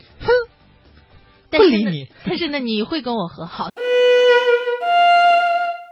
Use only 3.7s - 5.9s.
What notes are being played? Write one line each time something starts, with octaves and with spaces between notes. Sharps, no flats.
B4
F5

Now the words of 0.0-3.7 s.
哼。不理你，但是呢，你会跟我和好。